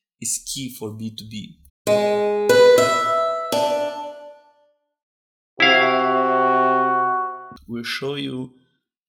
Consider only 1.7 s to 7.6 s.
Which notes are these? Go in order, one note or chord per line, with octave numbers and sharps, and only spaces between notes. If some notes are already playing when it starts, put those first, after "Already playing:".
G#3
B4
E5
D4
C3 E4 F#4 F5